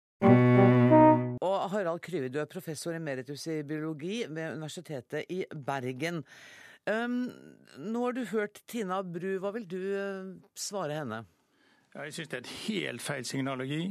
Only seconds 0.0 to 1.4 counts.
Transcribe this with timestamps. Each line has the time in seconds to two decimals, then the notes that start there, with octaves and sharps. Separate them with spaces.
0.22 B2 G3
0.56 G3
0.91 D#4